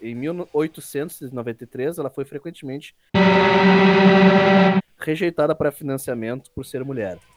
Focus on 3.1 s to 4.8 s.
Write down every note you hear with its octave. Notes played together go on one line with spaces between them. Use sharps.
F#3 G3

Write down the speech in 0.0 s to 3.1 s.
Em 1893, ela foi frequentemente